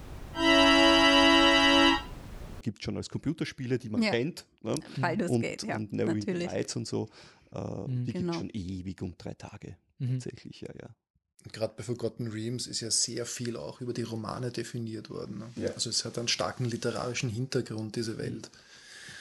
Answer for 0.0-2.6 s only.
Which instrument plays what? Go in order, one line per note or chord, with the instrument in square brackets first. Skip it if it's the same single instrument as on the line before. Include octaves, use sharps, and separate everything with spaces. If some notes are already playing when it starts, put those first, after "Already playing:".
[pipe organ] C#4 E4 E5 A#5 B5 G6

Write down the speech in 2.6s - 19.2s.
gibt's schon als Computerspiele, die man Ja. kennt. Ne? Baldur's und, Gate, ja, und Neverwinter. Nights und so. Äh, Mhm. Die Genau. gibt's schon ewig und drei Tage. Mhm. Tatsächlich, ja, ja. Gerade bei Forgotten Realms ist ja sehr viel auch über die Romane definiert worden. Ne? Ja. Also es hat einen starken literarischen Hintergrund, diese Welt.